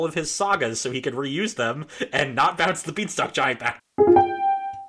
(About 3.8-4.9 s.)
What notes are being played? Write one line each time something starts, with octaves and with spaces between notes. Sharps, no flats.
G#4
F4
G5